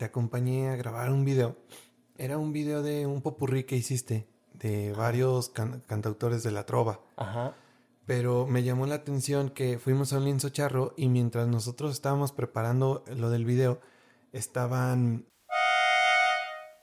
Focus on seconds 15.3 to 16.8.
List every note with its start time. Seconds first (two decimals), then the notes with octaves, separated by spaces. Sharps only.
15.52 D#5 F5 F#5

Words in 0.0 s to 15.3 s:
acompañé a grabar un video. Era un video de un popurrí que hiciste de varios cantautores de la trova. Ajá. Pero me llamó la atención que fuimos a un lienzo charro y mientras nosotros estábamos preparando lo del video, estaban